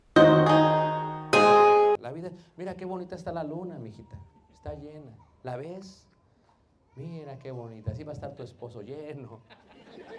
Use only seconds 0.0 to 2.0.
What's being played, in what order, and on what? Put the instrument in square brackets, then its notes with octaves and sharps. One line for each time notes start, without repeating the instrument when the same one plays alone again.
[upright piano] D#3 F#4 G6 [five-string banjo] F#3 C5 D#5
[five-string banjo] D#4 G#4
[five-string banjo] G#3 C4 [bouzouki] G#4